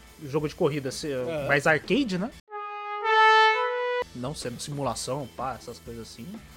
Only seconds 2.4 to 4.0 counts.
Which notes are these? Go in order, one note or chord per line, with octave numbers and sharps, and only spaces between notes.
G#4
A4
B4